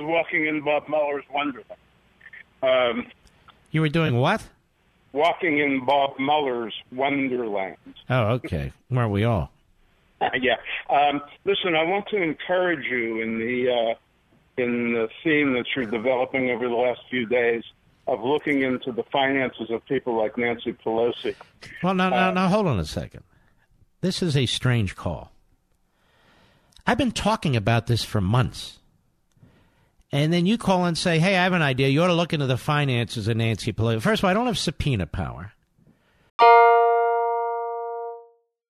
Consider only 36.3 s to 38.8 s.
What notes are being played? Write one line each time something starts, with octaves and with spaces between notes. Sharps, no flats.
A#4 F5 A#5 D6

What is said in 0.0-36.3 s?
walking in Bob Mueller's Wonderland. Um, you were doing what? Walking in Bob Mueller's Wonderland. Oh, okay. Weren't we all? yeah. Um, listen, I want to encourage you in the uh, in the theme that you're developing over the last few days of looking into the finances of people like Nancy Pelosi. Well, now, now, now, hold on a second. This is a strange call. I've been talking about this for months. And then you call and say, hey, I have an idea. You ought to look into the finances of Nancy Pelosi. First of all, I don't have subpoena power.